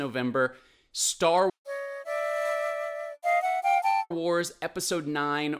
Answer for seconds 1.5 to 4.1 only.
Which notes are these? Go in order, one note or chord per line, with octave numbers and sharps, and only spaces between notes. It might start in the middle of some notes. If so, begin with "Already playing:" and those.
C#5 D#5
D5 E5
D#5 F5
E5 F#5
F5 G5
G5 A5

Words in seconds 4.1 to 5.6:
Wars Episode 9